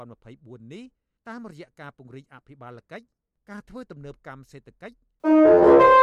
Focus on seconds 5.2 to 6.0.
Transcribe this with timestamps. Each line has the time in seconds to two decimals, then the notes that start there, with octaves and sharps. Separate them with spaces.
5.24 D#4
5.45 F2
5.62 C#2
5.79 C5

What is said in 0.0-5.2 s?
2024នេះ តាមរយៈការពង្រីកអភិបាលកិច្ចការធ្វើទំនើបកម្មសេដ្ឋកិច្ច